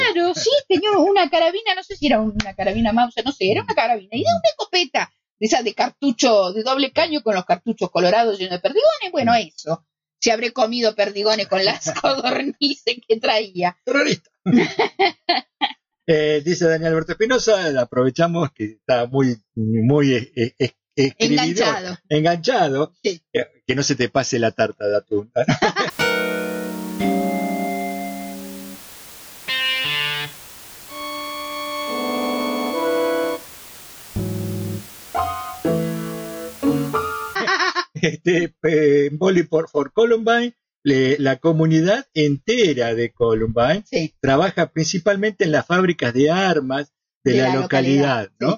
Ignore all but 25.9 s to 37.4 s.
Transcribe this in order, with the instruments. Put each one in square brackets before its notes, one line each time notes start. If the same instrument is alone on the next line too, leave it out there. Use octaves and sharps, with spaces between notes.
[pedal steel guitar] F#3 A3 D#4 [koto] A#4 F#5 [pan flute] B4
[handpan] G3 C#4 [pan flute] F5
[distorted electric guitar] C4
D3
[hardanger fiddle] D4 C#6
[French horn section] G#2 A3 B3
F2 E4 B4
[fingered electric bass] G#2 E3 F#3
[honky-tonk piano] F5 F#5 C6 D#6
E3 A3
D3 A#3 C#4
A4 D6 D#6 F6